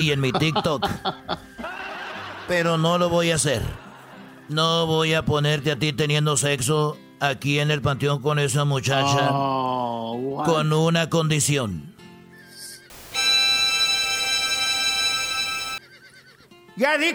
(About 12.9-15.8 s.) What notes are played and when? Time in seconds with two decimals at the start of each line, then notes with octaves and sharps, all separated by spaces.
13.13 G5 E6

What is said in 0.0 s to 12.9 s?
y en mi TikTok. Pero no lo voy a hacer. No voy a ponerte a ti teniendo sexo aquí en el panteón con esa muchacha. Oh, con una condición.